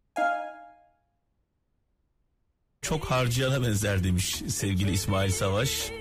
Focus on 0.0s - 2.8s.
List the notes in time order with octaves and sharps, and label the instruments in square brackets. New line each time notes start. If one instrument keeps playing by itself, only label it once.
[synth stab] D#4 F5 G#5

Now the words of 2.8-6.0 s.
çok harcayana benzer demiş sevgili İsmail Savaş.